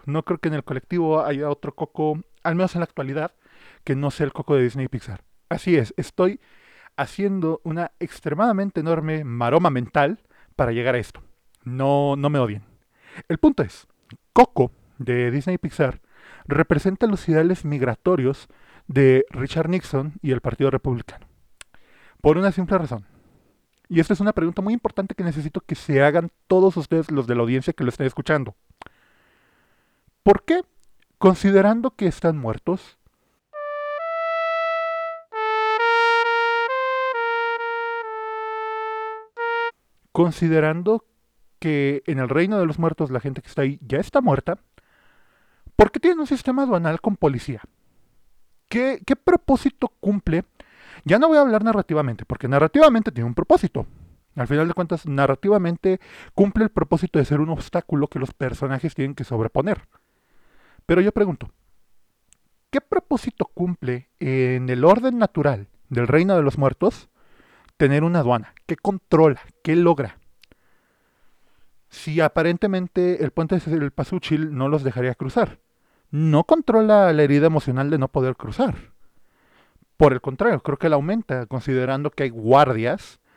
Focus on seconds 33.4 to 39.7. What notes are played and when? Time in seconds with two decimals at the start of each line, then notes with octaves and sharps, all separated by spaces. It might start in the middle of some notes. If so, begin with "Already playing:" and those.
33.55 D5
34.00 E5
35.34 A4
35.79 A#4
36.24 A#4
36.68 C5
37.14 A#4
37.59 A#4
38.03 A4
39.38 A#4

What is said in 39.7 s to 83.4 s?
considerando que en el reino de los muertos la gente que está ahí ya está muerta, porque tienen un sistema aduanal con policía. ¿Qué, ¿Qué propósito cumple? Ya no voy a hablar narrativamente, porque narrativamente tiene un propósito. Al final de cuentas, narrativamente cumple el propósito de ser un obstáculo que los personajes tienen que sobreponer. Pero yo pregunto, ¿qué propósito cumple en el orden natural del reino de los muertos tener una aduana? ¿Qué controla? ¿Qué logra? Si aparentemente el puente del Pasuchil no los dejaría cruzar, no controla la herida emocional de no poder cruzar. Por el contrario, creo que la aumenta, considerando que hay guardias